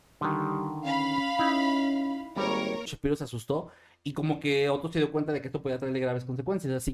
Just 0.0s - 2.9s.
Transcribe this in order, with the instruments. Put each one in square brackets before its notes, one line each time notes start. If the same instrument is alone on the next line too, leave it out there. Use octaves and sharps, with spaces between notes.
[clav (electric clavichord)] D3 D#3 [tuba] G3
[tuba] C#4 [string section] F5 B5
[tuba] C#4 [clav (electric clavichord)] D#4 E4
[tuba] G#1 [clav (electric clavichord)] G3 [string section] A#3 A#4 C#5